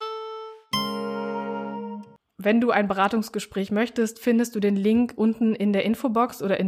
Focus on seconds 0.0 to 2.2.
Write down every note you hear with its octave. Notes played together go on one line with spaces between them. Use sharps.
A4
C#3 G#3 A#4 A#5 C6